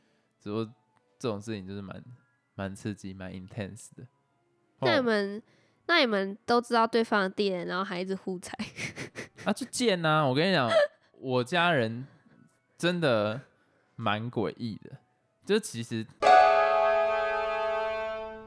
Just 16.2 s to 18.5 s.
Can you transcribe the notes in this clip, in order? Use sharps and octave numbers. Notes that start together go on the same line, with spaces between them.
A3 G#4 C#5 D5 E5 F#5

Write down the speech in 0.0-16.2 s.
只不过这种事情就是蛮 蛮刺激、蛮 intense 的。那你哦们那你们都知道对方的地雷，然后还一直互踩，啊，就贱呐、我跟你讲，我家人真的蛮诡异的，就其实